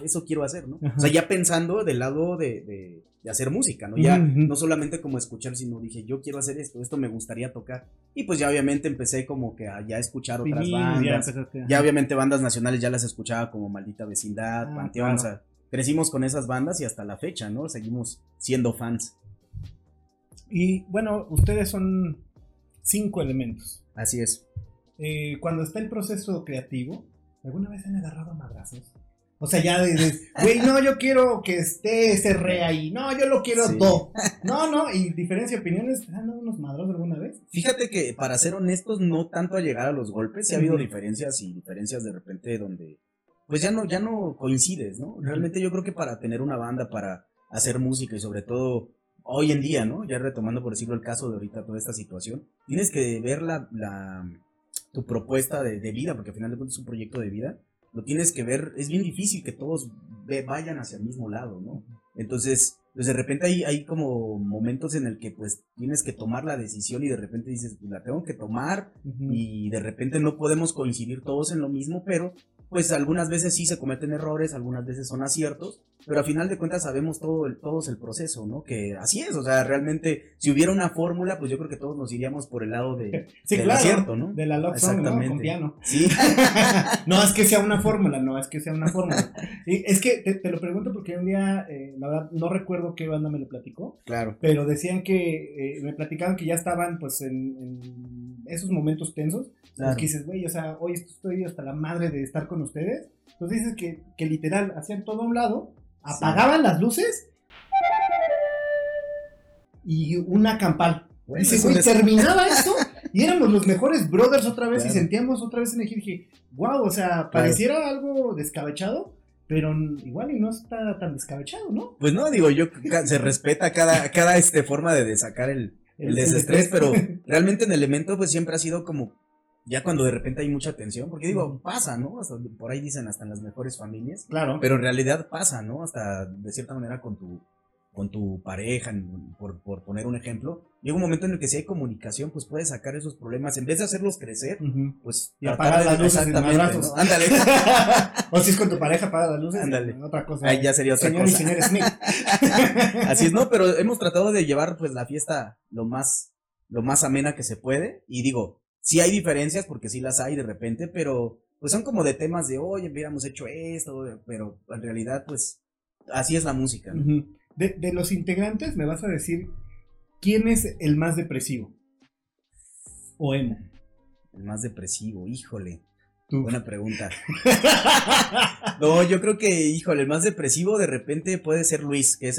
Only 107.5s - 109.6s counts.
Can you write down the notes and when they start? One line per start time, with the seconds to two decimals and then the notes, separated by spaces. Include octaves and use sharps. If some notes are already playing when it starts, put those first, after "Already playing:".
107.73 G5
107.82 F5
107.91 A5
108.00 G5
108.10 F5
108.20 E5
108.29 D5
108.40 D5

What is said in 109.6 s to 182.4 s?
y una campal. Bueno, des- terminaba esto y éramos los mejores brothers otra vez y sentíamos otra vez energía. Y dije, wow, o sea, pareciera algo descabechado, pero igual y no está tan descabechado, ¿no? Pues no, digo, yo se respeta cada, cada este, forma de, de sacar el, el desestrés, pero realmente en Elemento pues siempre ha sido como, ya cuando de repente hay mucha tensión, porque digo, pasa, ¿no? Hasta, por ahí dicen hasta en las mejores familias, Claro. pero en realidad pasa, ¿no? Hasta de cierta manera con tu, con tu pareja, por, por poner un ejemplo, llega un momento en el que si hay comunicación, pues puedes sacar esos problemas, en vez de hacerlos crecer, pues Y apagar las luces madrazos. ¿no? Ándale. o si es con tu pareja, apaga las luces. Ándale. Otra cosa. Ahí ya sería otra Señor cosa. y señor Smith. Así es, no, pero hemos tratado de llevar pues la fiesta lo más, lo más amena que se puede. Y digo, sí hay diferencias, porque sí las hay de repente, pero pues son como de temas de, oye, hubiéramos hecho esto, pero en realidad pues así es la música. de, de los integrantes, me vas a decir quién es el más depresivo. O emo. El más depresivo, híjole. Tú. Buena pregunta. No, yo creo que, híjole, el más depresivo de repente puede ser Luis, que es